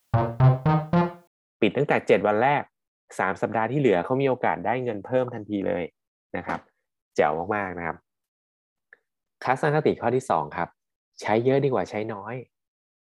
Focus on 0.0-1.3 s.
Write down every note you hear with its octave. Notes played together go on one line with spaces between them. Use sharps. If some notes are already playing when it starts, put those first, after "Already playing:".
A#2
C3
D#3
F3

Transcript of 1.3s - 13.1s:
ปิดตั้งแต่ 7 วันแรก 3 สัปดาห์ที่เหลือเขามีโอกาสได้เงินเพิ่มทันทีเลย นะครับแจ๋วมากๆนะครับ คัสนคติข้อที่ 2 ครับ ใช้เยอะดีกว่าใช้น้อย